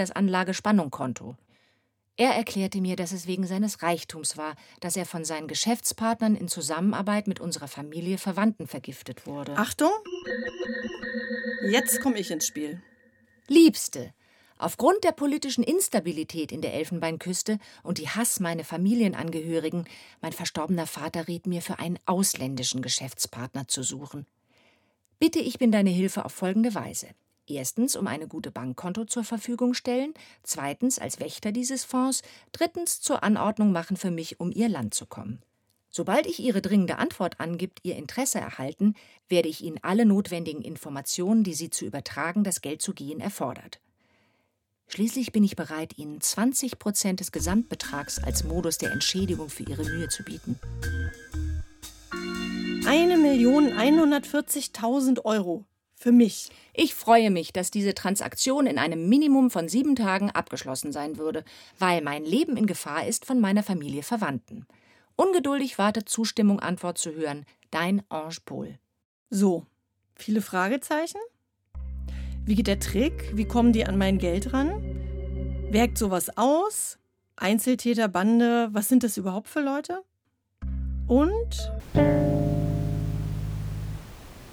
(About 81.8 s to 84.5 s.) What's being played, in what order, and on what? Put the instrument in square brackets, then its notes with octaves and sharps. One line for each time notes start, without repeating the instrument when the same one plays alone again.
[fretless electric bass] G#1 C#3 D4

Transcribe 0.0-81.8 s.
das Anlagespannungkonto. Er erklärte mir, dass es wegen seines Reichtums war, dass er von seinen Geschäftspartnern in Zusammenarbeit mit unserer Familie Verwandten vergiftet wurde. Achtung! Jetzt komme ich ins Spiel. Liebste, aufgrund der politischen Instabilität in der Elfenbeinküste und die Hass meiner Familienangehörigen, mein verstorbener Vater riet mir, für einen ausländischen Geschäftspartner zu suchen. Bitte ich bin deine Hilfe auf folgende Weise. Erstens um eine gute Bankkonto zur Verfügung stellen, zweitens als Wächter dieses Fonds, drittens zur Anordnung machen für mich, um ihr Land zu kommen. Sobald ich Ihre dringende Antwort angibt, Ihr Interesse erhalten, werde ich Ihnen alle notwendigen Informationen, die Sie zu übertragen, das Geld zu gehen, erfordert. Schließlich bin ich bereit, Ihnen 20 Prozent des Gesamtbetrags als Modus der Entschädigung für Ihre Mühe zu bieten. Eine Million 140.000 Euro. Für mich. Ich freue mich, dass diese Transaktion in einem Minimum von sieben Tagen abgeschlossen sein würde, weil mein Leben in Gefahr ist von meiner Familie Verwandten. Ungeduldig wartet Zustimmung, Antwort zu hören. Dein Ange Paul. So, viele Fragezeichen? Wie geht der Trick? Wie kommen die an mein Geld ran? Wirkt sowas aus? Einzeltäter, Bande, was sind das überhaupt für Leute? Und